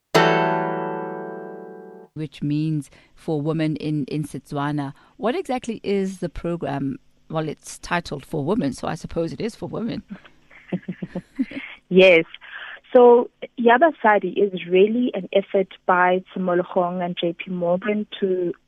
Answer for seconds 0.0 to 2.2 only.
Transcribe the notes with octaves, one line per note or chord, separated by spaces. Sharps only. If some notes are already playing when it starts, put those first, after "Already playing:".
E3 F#3 G3 A3 A4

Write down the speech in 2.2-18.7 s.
which means for women in in Setswana. What exactly is the program? Well, it's titled for women, so I suppose it is for women. yes. So Yabasadi is really an effort by Tshimologong and JP Morgan to